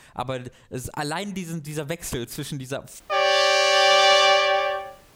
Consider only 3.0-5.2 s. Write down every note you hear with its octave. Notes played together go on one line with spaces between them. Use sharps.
G4 C#5 D5